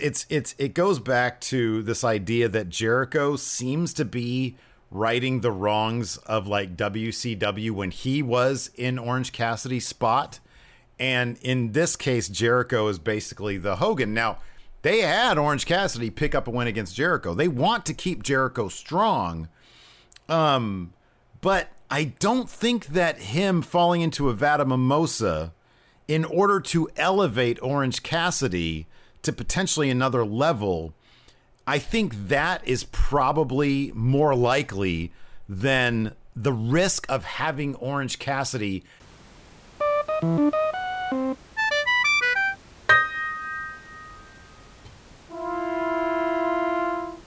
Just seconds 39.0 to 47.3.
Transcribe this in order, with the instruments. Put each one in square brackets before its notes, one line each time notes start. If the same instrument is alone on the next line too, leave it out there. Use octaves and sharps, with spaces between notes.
[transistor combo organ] D5
D#5
E3
D4
D#5
F#5
C4
[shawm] A5
D5
B5
D6
B4
G5
[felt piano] D#6 G6 A#6
[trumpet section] E4 F4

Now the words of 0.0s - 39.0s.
it's it's it goes back to this idea that Jericho seems to be righting the wrongs of like WCW when he was in Orange Cassidy's spot. And in this case, Jericho is basically the Hogan. Now, they had Orange Cassidy pick up a win against Jericho. They want to keep Jericho strong. Um, but I don't think that him falling into a vat of mimosa in order to elevate Orange Cassidy to potentially another level I think that is probably more likely than the risk of having Orange Cassidy